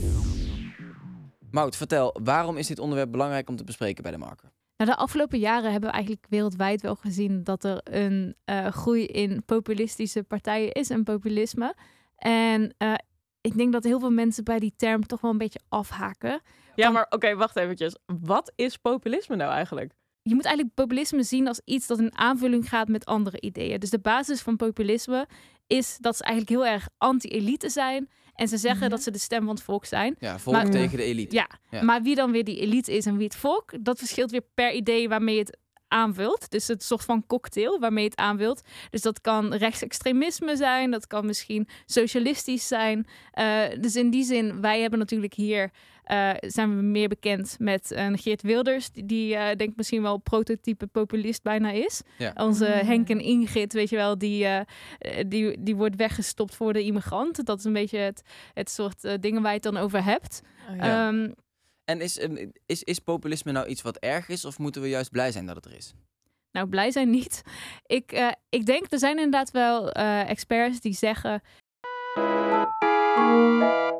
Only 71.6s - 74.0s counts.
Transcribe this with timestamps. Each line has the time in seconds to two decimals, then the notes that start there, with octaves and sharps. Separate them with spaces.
71.84 B4
72.16 C#2 G#3 E4 B4
72.52 A5 E6
72.82 E4 G#4 F5 B5 D6 D7
73.17 A#3 D#4 G5 C#6
73.61 E3 D#5 E5 G#5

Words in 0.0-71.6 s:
Mout, vertel, waarom is dit onderwerp belangrijk om te bespreken bij de marker? Nou, de afgelopen jaren hebben we eigenlijk wereldwijd wel gezien dat er een eh, groei in populistische partijen is en populisme. En eh, ik denk dat heel veel mensen bij die term toch wel een beetje afhaken. ja, maar oké, wacht eventjes. Wat is populisme nou eigenlijk? Je moet eigenlijk populisme zien als iets dat in aanvulling gaat met andere ideeën. Dus de basis van populisme is dat ze eigenlijk heel erg anti-elite zijn. En ze zeggen Mhm. dat ze de stem van het volk zijn. Ja, volk Maar- tegen de elite. Ja, Ja. maar wie dan weer die elite is en wie het volk, dat verschilt weer per idee waarmee je het aanvult. Dus het soort van cocktail waarmee je het aanvult. Dus dat kan rechtsextremisme zijn, dat kan misschien socialistisch zijn. Eh, dus in die zin, wij hebben natuurlijk hier, eh, zijn we meer bekend met een Geert Wilders, die, die eh, denk ik misschien wel prototype populist bijna is. Ja. Onze Mm. Henk en Ingrid, weet je wel, die, eh, eh, die, die wordt weggestopt voor de immigrant. Dat is een beetje het, het soort eh, dingen waar je het dan over hebt. Ja. Ehm, En is, ehm, is, is populisme nou iets wat erg is of moeten we juist blij zijn dat het er is? Nou, blij zijn niet. Ik, eh, ik denk, er zijn inderdaad wel eh, experts die zeggen